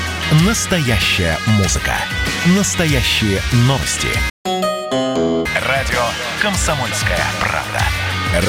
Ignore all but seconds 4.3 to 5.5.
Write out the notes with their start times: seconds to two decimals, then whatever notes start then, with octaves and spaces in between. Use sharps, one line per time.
4.46 F#3
4.62 D#5
4.92 C3
5.16 E2